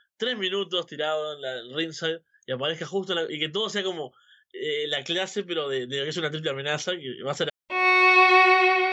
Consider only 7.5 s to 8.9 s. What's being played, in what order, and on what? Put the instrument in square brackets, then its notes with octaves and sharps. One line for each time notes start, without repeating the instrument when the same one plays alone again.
[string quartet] F#4